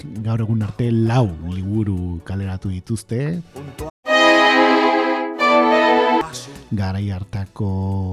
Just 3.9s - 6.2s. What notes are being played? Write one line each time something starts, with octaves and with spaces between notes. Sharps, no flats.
C4 E4 G#4 D#5
B3 E4 A4 D5
D#5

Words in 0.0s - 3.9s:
gaur egun arte lau liburu kaleratu dituzte.